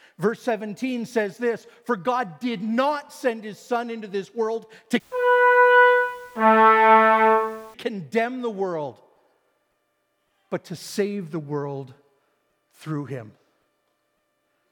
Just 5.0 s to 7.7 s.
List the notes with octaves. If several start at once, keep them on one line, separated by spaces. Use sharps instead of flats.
B4
A3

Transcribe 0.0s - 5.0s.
Verse 17 says this For God did not send his Son into this world to